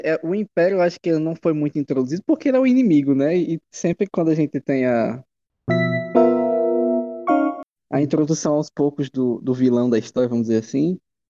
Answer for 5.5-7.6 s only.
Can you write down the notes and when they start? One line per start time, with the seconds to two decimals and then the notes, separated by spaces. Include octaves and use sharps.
5.68 B2 F3 E5 B6
6.15 B3 F4 A#4 E5
7.27 C#4 D#4 F5 C#6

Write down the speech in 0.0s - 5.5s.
É, o Império, eu acho que ele não foi muito introduzido porque ele é o inimigo, né? E sempre quando a gente tem a,